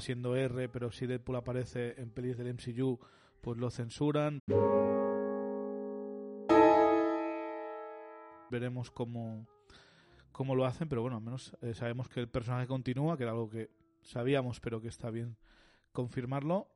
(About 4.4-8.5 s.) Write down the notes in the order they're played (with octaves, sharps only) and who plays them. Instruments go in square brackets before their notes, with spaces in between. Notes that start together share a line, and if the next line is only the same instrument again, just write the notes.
[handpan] G#3 C4 G#4 A#4 C#5
[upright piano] E4 A4 D#5 G#5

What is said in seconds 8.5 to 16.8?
veremos cómo, cómo lo hacen, pero bueno, al menos eh, sabemos que el personaje continúa, que era algo que sabíamos, pero que está bien confirmarlo,